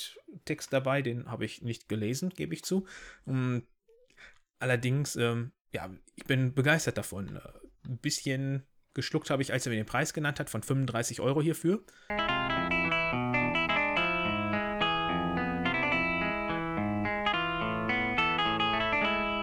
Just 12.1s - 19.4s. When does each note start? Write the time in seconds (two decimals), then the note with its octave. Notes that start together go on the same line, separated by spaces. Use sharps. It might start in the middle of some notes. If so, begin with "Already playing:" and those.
Already playing: G#3
12.19 E4
12.29 C3 F4
12.50 E4
12.57 F2
12.71 E4
12.85 E3
12.92 E4
13.13 B2
13.34 D4
13.41 E2
13.55 E4
13.69 G#3 E4
13.76 D4
13.97 F3 E4
14.25 G#2
14.53 G#3
14.81 E3 G#4
15.09 F2
15.37 B3
15.65 C3 F4
15.74 E4
15.83 D4
15.92 F2 E4
16.21 G#3
16.50 E3
16.77 G#2
17.05 G#3
17.26 G#4
17.33 E3 F4
17.61 A2
17.89 B3
18.18 E3 A4
18.39 G#4
18.45 A2
18.60 G#4
18.73 A3
18.80 E4
18.93 D4
19.01 G#3 E4